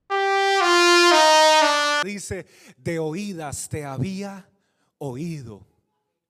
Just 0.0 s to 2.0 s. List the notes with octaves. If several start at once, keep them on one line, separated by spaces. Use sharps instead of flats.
G4
F4
D#4
D4